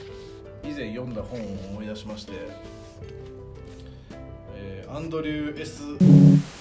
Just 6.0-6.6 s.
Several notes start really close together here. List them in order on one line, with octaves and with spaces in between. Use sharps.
F#3 D#3 D3 C#4